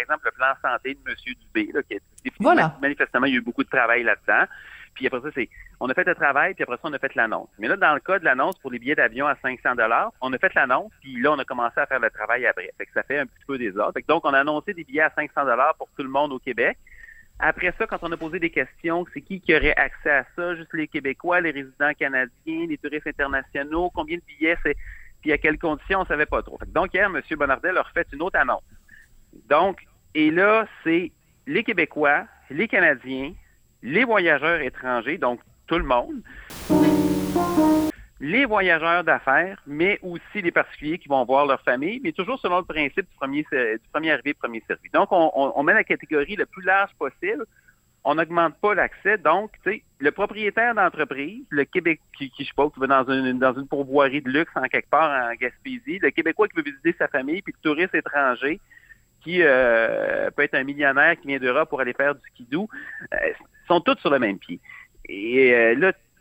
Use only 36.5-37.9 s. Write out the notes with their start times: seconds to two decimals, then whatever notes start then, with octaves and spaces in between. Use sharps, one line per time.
36.70 F#2 D3 F#3 D4 D#4
37.36 F4
37.57 D#4